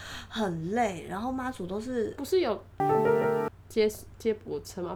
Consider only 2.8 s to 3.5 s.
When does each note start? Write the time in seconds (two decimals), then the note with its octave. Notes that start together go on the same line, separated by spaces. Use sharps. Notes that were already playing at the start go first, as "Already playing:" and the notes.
Already playing: D3 G4
2.89 A4
2.95 A3
3.05 A#4
3.16 A3
3.22 A#4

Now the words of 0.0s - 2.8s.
很累，然后妈祖都是不是有